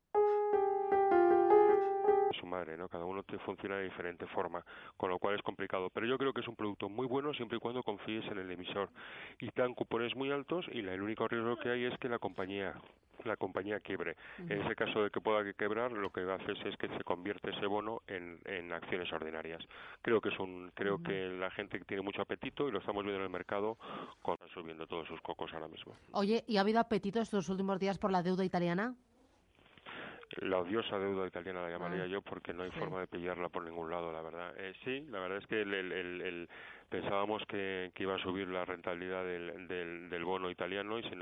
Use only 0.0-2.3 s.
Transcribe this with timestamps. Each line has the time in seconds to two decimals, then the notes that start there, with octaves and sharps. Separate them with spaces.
0.15 G#4
0.53 G4
0.92 G4
1.11 F4
1.31 G4
1.50 G#4
1.69 G4
2.04 G#4
2.08 G4